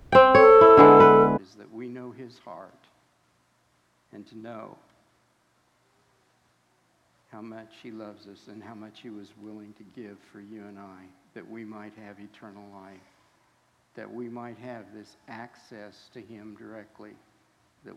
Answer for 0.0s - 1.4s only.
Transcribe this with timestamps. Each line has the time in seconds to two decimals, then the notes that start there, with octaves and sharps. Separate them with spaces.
0.12 C4 G5
0.35 A4 C#5
0.61 E4
0.77 D3 G#3 B3
1.00 B4